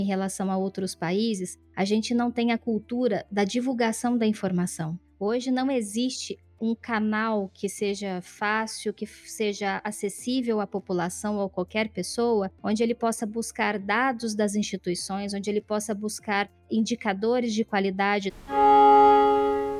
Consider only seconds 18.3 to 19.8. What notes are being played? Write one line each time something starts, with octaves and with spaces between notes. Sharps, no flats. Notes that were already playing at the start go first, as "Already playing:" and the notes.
C#4 G#4